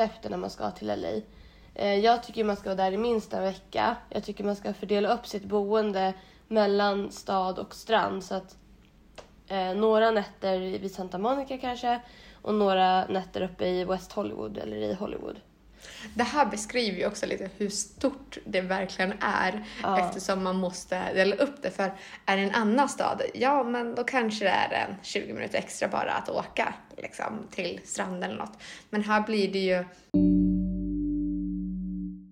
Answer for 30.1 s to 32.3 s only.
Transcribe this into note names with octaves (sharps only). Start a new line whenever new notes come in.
G1 F#3 D4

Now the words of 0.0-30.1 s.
efter när man ska till LA? Eh, jag tycker man ska vara där i minst en vecka. Jag tycker man ska fördela upp sitt boende mellan stad och strand. Så att eh, några nätter vid Santa Monica kanske och några nätter uppe i West Hollywood eller i Hollywood. Det här beskriver ju också lite hur stort det verkligen är Ja. eftersom man måste dela upp det. För är det en annan stad, ja men då kanske det är en 20 minuter extra bara att åka liksom, till stranden eller något. Men här blir det ju